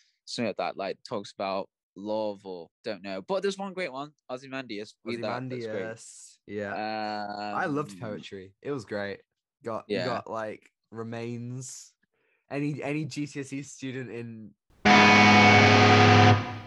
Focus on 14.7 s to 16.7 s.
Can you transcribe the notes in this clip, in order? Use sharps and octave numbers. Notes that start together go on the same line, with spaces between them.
G#2 B3